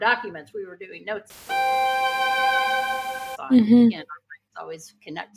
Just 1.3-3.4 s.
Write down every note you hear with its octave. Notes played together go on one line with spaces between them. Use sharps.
C5 G5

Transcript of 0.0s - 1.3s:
documents we were doing notes